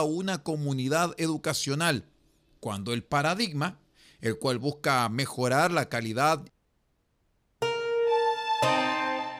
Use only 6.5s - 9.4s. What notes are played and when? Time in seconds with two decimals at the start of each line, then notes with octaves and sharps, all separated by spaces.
7.62 A#4
8.10 A5
8.62 C4 D#4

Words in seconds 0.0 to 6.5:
una comunidad educacional, cuando el paradigma, el cual busca mejorar la calidad